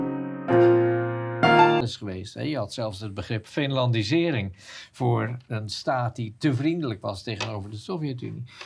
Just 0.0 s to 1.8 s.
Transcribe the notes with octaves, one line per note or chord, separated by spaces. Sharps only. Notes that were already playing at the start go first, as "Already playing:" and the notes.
Already playing: C#3 F#3 C4 D#4
A#2 F3 C4 F4
D#3 A#3 F4 F5
A5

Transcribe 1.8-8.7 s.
is geweest. Hè. Je had zelfs het begrip Finlandisering voor een staat die te vriendelijk was tegenover de Sovjet-Unie.